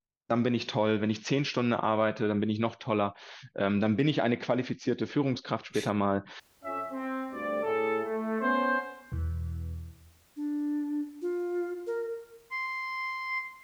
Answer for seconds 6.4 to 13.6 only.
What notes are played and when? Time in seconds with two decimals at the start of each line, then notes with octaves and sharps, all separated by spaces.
6.63 F2 C#4 E5
6.92 C4
7.32 D2 G2 D5
7.63 A2 E4 G#4 A4
8.04 A3
8.41 B3 C#4 C5
9.12 E2 B2
10.36 D4
11.22 F4
11.87 A#4
12.51 C6